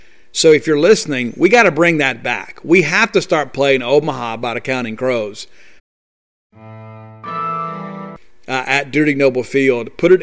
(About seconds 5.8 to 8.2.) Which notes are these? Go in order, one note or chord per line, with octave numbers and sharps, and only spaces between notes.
A2
E2 E3 A#3 A4 E5 D6
G3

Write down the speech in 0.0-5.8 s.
So if you're listening, we got to bring that back. We have to start playing Omaha by the Counting Crows